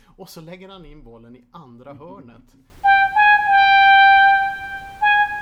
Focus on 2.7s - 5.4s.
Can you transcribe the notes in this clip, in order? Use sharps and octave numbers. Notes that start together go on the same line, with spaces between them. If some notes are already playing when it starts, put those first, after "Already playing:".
G5
G#5
G5
G#5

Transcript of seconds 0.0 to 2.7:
Och så lägger han in bollen i andra hörnet.